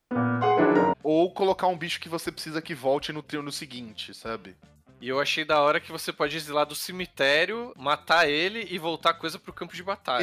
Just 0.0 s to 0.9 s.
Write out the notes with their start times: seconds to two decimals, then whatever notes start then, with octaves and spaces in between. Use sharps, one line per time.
0.11 A#2 B3
0.41 G#4 F#5 C6
0.57 D#3 F#3 D4 E4 G#4 B4
0.75 F#1 A#4 A#5